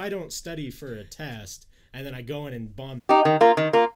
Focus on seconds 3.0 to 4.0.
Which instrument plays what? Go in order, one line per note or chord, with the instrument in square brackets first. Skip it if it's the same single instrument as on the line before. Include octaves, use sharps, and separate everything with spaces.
[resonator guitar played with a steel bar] D#4 G4
D#3
A#3 F4
D#3
A#3 F4